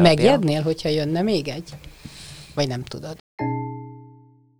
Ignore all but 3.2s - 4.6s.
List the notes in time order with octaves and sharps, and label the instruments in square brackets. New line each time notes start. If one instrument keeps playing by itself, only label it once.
[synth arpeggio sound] B2 C#4 D#4 G#4 A5 C7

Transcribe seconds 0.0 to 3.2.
De megjednél, hogyha jönne még egy? Vagy nem tudod?